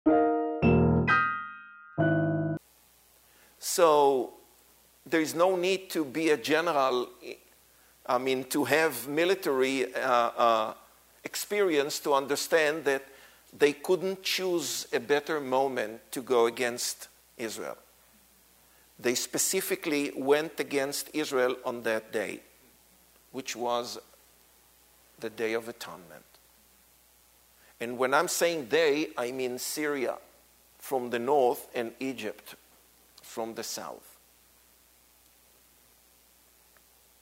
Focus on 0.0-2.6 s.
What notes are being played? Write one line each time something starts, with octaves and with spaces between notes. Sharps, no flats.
D#4 A#4 D#5 F5
E1 B2 A#3 E7
D#6 F6 G6 A#6 B6 D#7
G#1 E4 F#6